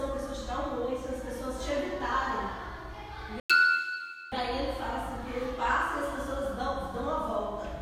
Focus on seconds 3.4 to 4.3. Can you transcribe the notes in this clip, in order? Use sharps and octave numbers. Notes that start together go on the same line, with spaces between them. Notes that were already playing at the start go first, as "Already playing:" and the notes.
F6 F#6 E7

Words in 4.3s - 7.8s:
aí ele fala assim, que ele passa e as pessoas dão, dão a volta.